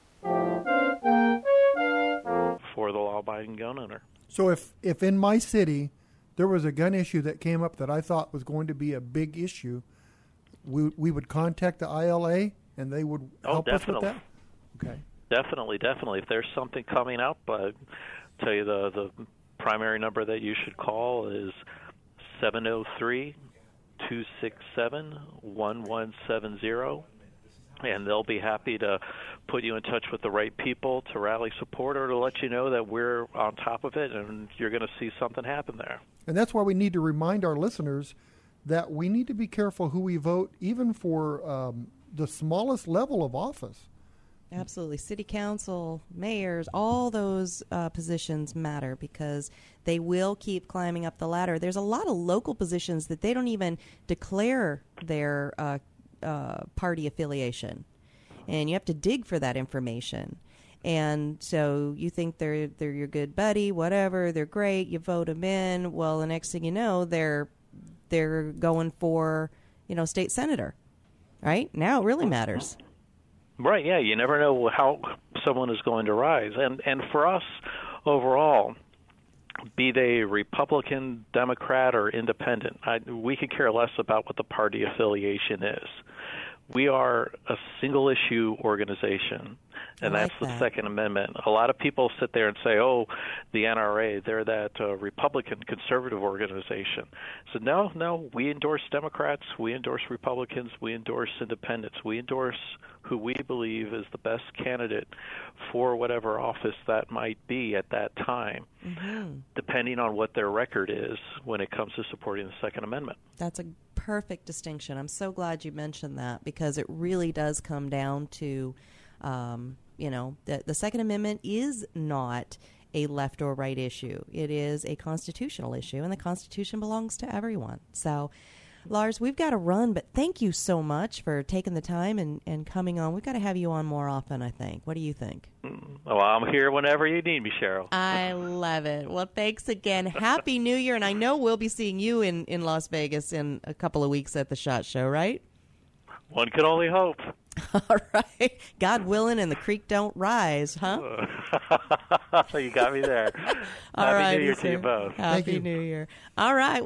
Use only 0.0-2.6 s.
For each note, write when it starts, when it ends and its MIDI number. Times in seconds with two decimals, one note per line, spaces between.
0.25 0.57 36
0.25 0.57 45
0.25 0.57 53
0.25 0.57 67
0.66 0.90 59
0.66 0.90 61
0.66 0.90 62
0.66 0.90 72
0.66 0.90 77
1.04 1.32 58
1.04 1.32 68
1.04 1.32 79
1.45 1.69 73
1.77 2.14 62
1.77 2.14 71
1.77 2.14 74
1.77 2.14 77
2.26 2.50 41
2.26 2.50 58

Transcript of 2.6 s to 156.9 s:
for the law abiding gun owner. So if, if in my city there was a gun issue that came up that I thought was going to be a big issue, we, we would contact the ILA and they would oh, help definitely. us with that? Okay. Definitely, definitely. If there's something coming up, uh, tell you the the primary number that you should call is seven zero three two six seven one one seven zero, and they'll be happy to put you in touch with the right people to rally support or to let you know that we're on top of it and you're going to see something happen there. And that's why we need to remind our listeners that we need to be careful who we vote, even for um, the smallest level of office. Absolutely. City council, mayors, all those uh, positions matter because they will keep climbing up the ladder. There's a lot of local positions that they don't even declare their uh, uh, party affiliation, and you have to dig for that information. And so you think they're they're your good buddy, whatever. They're great. You vote them in. Well, the next thing you know, they're they're going for you know state senator. Right now, it really matters. Right. Yeah. You never know how someone is going to rise, and and for us overall, be they Republican, Democrat, or Independent, I, we could care less about what the party affiliation is. We are a single issue organization, and like that's the that. Second Amendment. A lot of people sit there and say, "Oh, the NRA, they're that uh, Republican conservative organization." So no, no, we endorse Democrats, we endorse Republicans, we endorse Independents, we endorse who we believe is the best candidate for whatever office that might be at that time, Mm-hmm. depending on what their record is when it comes to supporting the Second Amendment. That's a perfect distinction. I'm so glad you mentioned that because it really does come down to, um, you know, the, the Second Amendment is not a left or right issue. It is a constitutional issue, and the Constitution belongs to everyone. So, Lars, we've got to run, but thank you so much for taking the time and, and coming on. We've got to have you on more often, I think. What do you think? Mm, well, I'm here whenever you need me, Cheryl. I love it. Well, thanks again. Happy New Year. And I know we'll be seeing you in, in Las Vegas in a couple of weeks at the SHOT Show, right? One can only hope. All right. God willing and the creek don't rise, huh? So you got me there. All Happy right, New Year to you both. Happy you. New Year. All right.